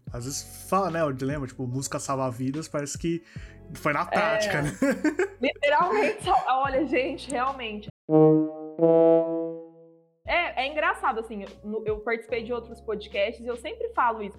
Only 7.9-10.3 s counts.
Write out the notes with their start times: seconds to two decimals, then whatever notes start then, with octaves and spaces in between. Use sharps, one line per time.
8.10 D#3
8.79 E3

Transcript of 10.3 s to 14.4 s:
É, é engraçado, assim, eu, eu, participei de outros podcasts e eu sempre falo isso,